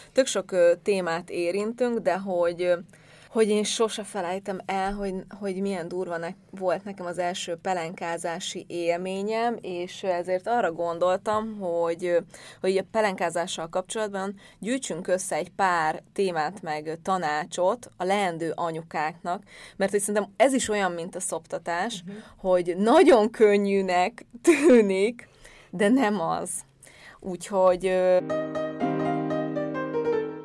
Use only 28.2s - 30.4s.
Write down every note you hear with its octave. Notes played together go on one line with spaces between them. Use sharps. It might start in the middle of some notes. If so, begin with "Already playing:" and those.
Already playing: D#3 G3 C4
D#5
D#5
D#3 G3 C4 F5
D#5
F5
D#5
D5
C5
A#4
A#4
A4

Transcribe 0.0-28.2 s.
tök sok témát érintünk, de hogy hogy én sose felejtem el, hogy, hogy milyen durva ne, volt nekem az első pelenkázási élményem, és ezért arra gondoltam, hogy, hogy a pelenkázással kapcsolatban gyűjtsünk össze egy pár témát meg tanácsot a leendő anyukáknak, mert hogy szerintem ez is olyan, mint a szoptatás, uh-huh. hogy nagyon könnyűnek tűnik, de nem az. Úgyhogy,